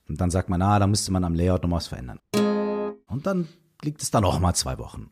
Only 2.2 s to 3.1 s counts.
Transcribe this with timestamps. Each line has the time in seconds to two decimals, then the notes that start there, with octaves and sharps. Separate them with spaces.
2.34 F2 G#3